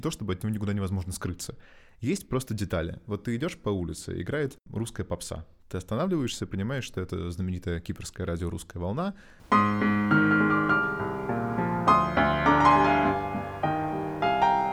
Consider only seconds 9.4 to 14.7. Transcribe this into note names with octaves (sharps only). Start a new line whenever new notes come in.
G#2 C6 D#6
G#2
D#3 F6
F6
G#3
D6 F6
C2 D6 F6
C2
A#2
F3
D2 C6 D#6
D2
D3 A#5 D6
A#5
G#5 C6
G3
F5 G#5
G2
G2
D#3 D#5 G5
G3
C2 F5 G#5
G5 A#5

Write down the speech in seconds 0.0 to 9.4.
то, чтобы от него никуда невозможно скрыться. Есть просто детали. Вот ты идешь по улице, играет русская попса. Ты останавливаешься, понимаешь, что это знаменитая кипрская радио «Русская волна»,